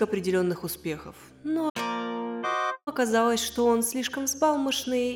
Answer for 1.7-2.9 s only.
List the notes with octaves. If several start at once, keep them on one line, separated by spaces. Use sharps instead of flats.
F3 A#3 A#4 D5
F#4 C5 D#5 D6